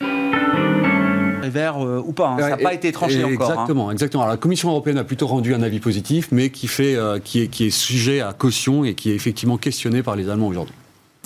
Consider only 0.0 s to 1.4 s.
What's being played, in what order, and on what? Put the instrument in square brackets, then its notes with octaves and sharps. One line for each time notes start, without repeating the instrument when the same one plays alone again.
[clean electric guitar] C#4 G4 B4
[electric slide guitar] D4 A4
[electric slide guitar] D#3 G3 D4 [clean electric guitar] C4
[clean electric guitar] G2 A5 [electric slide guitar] A3 C#4 C#5